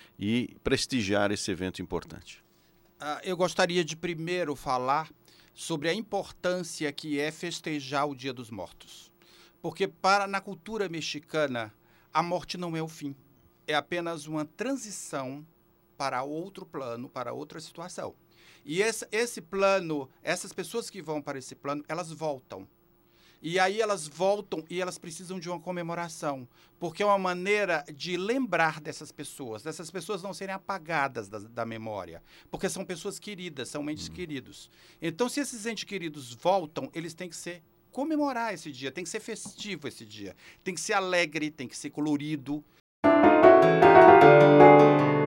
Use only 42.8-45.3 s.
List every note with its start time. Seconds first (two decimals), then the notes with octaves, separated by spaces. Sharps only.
43.04 C4 D4 E4
43.23 A3 D#4 F4
43.43 C#3 E4 F#4
43.62 E3
43.82 D#4 F4 G4
43.95 E4 F#4
44.01 B3
44.08 F4 G4
44.21 D3 F4 G4
44.40 G3
44.59 C4 F#4 G#4
44.79 A3
44.99 B2